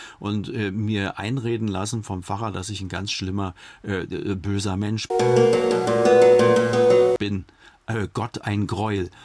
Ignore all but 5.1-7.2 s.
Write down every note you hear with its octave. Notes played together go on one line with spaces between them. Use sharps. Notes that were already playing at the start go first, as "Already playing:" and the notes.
Already playing: F#4 A#4
B2
A#3
F#3
B2
A#2
B3
F#3
A#2
A#2
B3
F#3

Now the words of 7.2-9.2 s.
bin äh, Gott ein Gräuel.